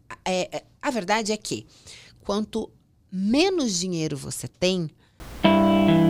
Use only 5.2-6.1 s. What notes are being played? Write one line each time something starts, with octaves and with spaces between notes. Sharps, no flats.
G2 E4
E3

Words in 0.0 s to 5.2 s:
É- a verdade é que quanto menos dinheiro você tem,